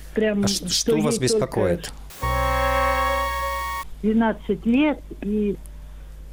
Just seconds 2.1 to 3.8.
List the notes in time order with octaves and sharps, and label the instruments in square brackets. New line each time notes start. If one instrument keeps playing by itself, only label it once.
[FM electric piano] B1 [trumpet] C4 [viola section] C#5 [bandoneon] A#5 C#6